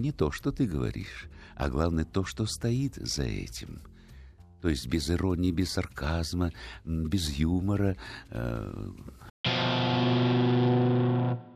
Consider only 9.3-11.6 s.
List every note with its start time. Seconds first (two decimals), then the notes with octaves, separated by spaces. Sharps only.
9.46 B2 F3